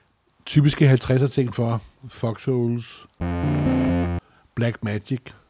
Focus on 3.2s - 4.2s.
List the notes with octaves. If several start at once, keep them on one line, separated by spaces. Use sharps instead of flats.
F2
D3
F2 C4
F2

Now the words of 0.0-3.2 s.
typiske 50'er ting for Foxholes,